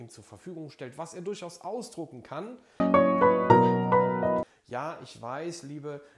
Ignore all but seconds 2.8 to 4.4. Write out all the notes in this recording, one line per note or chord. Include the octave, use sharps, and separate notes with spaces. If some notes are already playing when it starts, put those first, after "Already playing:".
Already playing: F#3 A#3 C#4 D#5 D#6
C#5 C#6
B4 B5
B2 F#3 B3 A#4 A#5
B4 B5
D#5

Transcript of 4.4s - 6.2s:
Ja, ich weiß, liebe